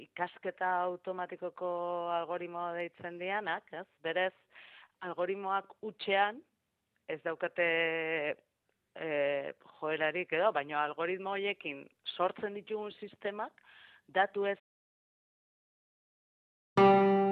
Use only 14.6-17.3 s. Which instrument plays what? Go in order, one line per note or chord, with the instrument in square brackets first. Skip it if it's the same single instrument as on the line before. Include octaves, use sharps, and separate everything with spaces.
[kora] G3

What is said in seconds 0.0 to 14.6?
ikasketa automatikoko algoritmo deitzen dianak, ez? Berez, algoritmoak utxean, ez daukate e, joerarik edo, baina algoritmo horiekin sortzen ditugun sistemak, datu ez